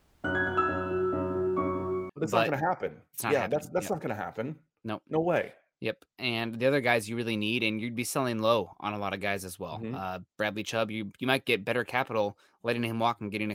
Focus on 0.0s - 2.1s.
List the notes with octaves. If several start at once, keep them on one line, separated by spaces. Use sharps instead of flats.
F#2 F#6
G#6
F#3 F#6
E6
F#2
F#3
F#2
F#3
F#2 C#6
F#3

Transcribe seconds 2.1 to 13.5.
But it's but not going to happen. Not yeah, happening. that's that's not going to happen. No, nope. no way. Yep. And the other guys you really need, and you'd be selling low on a lot of guys as well. Mm-hmm. Uh, Bradley Chubb, you you might get better capital letting him walk and getting a